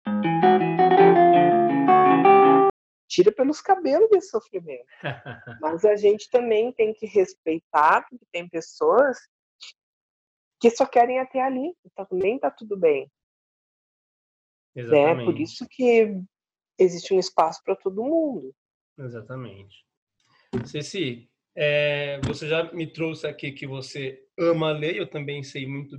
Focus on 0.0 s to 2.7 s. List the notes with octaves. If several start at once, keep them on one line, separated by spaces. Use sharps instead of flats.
G#2
E3
G#2 F#4
E3
F2 F#4
F#4
D3 F3 G4
F2 F4
D3 F3
D2
C#3 E3
D2 F#4
C#3 E3
C#2 G4
C#3 E3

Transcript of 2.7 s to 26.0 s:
tira pelos cabelos desse sofrimento. Mas a gente também tem que respeitar, porque tem pessoas que só querem até ali, então também tá tudo bem. Exatamente. Né? Por isso que existe um espaço para todo mundo. Exatamente. Ceci, é, você já me trouxe aqui que você ama ler, eu também sei muito